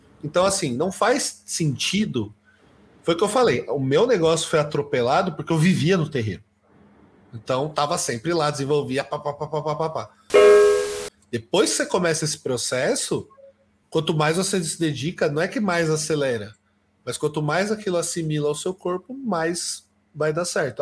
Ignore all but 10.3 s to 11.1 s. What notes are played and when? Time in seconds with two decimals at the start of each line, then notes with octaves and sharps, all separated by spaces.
10.34 G#4 B4 D#5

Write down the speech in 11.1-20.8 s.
Depois que você começa esse processo, quanto mais você se dedica, não é que mais acelera, mas quanto mais aquilo assimila ao seu corpo, mais vai dar certo.